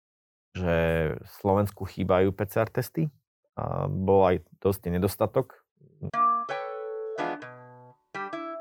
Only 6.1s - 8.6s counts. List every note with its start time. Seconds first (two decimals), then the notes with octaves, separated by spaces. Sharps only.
6.13 A#3
6.49 A4 B4 C#5 G5
7.18 E3 F3 G#3 B3 D4 F4
7.42 B2
8.14 G3 G4
8.33 E4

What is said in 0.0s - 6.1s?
že Slovensku chýbajú PCR testy. A bol aj dosť nedostatok